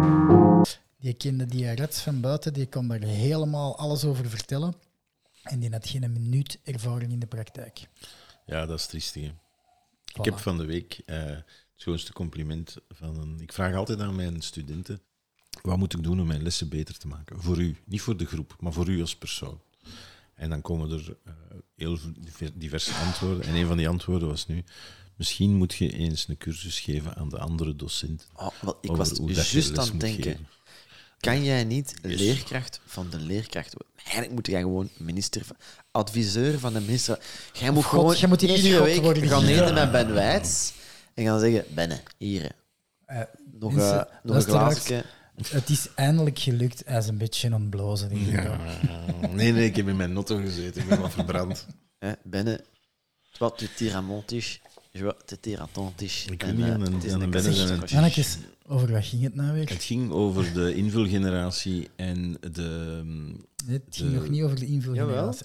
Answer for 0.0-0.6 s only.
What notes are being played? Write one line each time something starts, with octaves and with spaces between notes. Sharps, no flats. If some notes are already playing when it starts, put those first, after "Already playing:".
Already playing: F2 D#3
G#2 F3